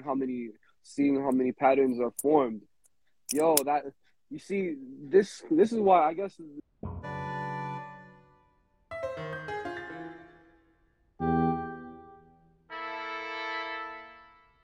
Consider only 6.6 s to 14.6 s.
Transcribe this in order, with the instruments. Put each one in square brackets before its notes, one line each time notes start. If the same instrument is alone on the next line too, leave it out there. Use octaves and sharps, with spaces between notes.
[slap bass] B1 F2 G#3
[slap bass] C#3 F#3 [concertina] D4 B4 D5
[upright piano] E5
C5
D#3
G6
G#4
F4
A6
E3
[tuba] E2 [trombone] G4
[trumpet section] A#3 E4 A4